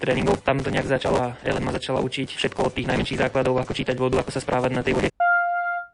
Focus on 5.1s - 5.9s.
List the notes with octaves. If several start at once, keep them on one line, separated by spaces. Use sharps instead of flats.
F5